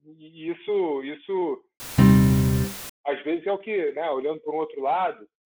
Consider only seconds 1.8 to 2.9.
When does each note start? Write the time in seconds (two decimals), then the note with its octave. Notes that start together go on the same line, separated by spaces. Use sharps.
1.98 D#1 C3 G3 C4 D#4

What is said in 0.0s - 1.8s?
e isso, isso,